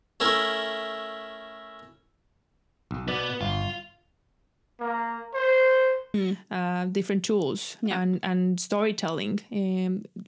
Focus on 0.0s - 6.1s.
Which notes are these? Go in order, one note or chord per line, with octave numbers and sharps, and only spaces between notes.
A3 C#4 E4 A#4
B1
B2 B3 D5
G1 F4
A#3
C5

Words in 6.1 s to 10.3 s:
uh, different tools Yeah. and and storytelling. Um,